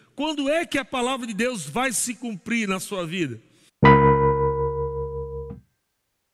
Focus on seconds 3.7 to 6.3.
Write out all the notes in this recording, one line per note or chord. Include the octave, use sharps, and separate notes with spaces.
C#2 A#4 B5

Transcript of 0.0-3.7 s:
Quando é que a palavra de Deus vai se cumprir na sua vida?